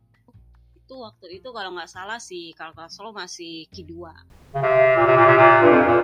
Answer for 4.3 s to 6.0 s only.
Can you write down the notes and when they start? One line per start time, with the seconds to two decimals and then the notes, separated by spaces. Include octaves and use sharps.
4.55 C#3
4.62 C3
4.96 A#2
5.07 C3
5.17 A#2
5.26 C3
5.38 A#2
5.62 G2
5.71 F2
5.87 A#2